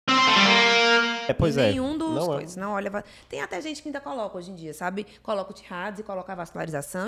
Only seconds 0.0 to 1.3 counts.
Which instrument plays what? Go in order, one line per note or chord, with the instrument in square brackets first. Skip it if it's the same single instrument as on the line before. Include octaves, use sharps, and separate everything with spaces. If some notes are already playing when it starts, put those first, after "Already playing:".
[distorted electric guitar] C4
C5
A3
G3
A#3